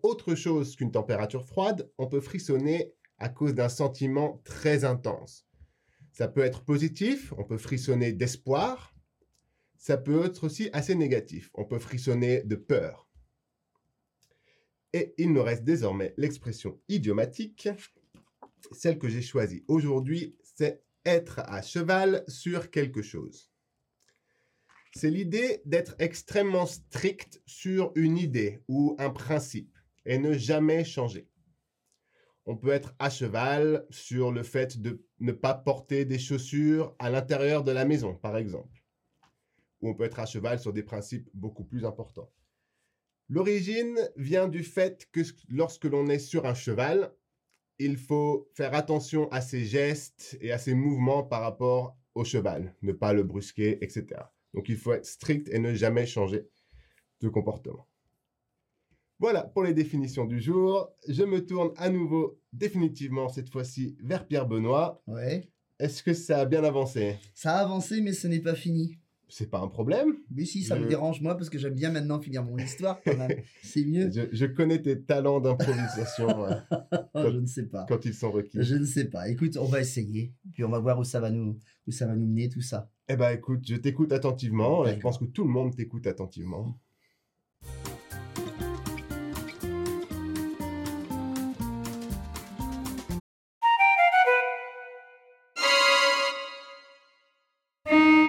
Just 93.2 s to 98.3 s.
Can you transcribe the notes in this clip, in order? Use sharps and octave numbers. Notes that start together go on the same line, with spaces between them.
A#5
G5
F5
F#5
B4
C#5 B5 C6 D#6 F6 C7
D#4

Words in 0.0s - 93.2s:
autre chose qu'une température froide. On peut frissonner à cause d'un sentiment très intense. Ça peut être positif, on peut frissonner d'espoir. Ça peut être aussi assez négatif. On peut frissonner de peur. Et il nous reste désormais l'expression idiomatique. Celle que j'ai choisie aujourd'hui, c'est être à cheval sur quelque chose. C'est l'idée d'être extrêmement strict sur une idée ou un principe et ne jamais changer. On peut être à cheval sur le fait de ne pas porter des chaussures à l'intérieur de la maison, par exemple. Ou on peut être à cheval sur des principes beaucoup plus importants. L'origine vient du fait que lorsque l'on est sur un cheval, il faut faire attention à ses gestes et à ses mouvements par rapport au cheval, ne pas le brusquer, etc. Donc il faut être strict et ne jamais changer de comportement. Voilà pour les définitions du jour. Je me tourne à nouveau, définitivement cette fois-ci, vers Pierre Benoît. Ouais. Est-ce que ça a bien avancé? Ça a avancé, mais ce n'est pas fini. C'est pas un problème? Mais si, ça me dérange moi parce que j'aime bien maintenant finir mon histoire quand même. C'est mieux. Je, je connais tes talents d'improvisation je ne sais pas. quand ils sont requis. Je ne sais pas. Écoute, on va essayer. Puis on va voir où ça va nous, où ça va nous mener tout ça. Eh ben écoute, je t'écoute attentivement et je pense que tout le monde t'écoute attentivement.